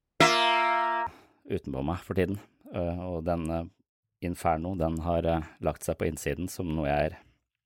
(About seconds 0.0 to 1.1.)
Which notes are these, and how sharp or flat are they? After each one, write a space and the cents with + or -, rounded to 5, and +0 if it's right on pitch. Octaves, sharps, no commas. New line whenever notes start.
A#3 +0 F4 -5 E5 +10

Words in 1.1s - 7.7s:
utenpå meg for tiden, eh, og den Inferno, den har eh, lagt seg på innsiden som noe jeg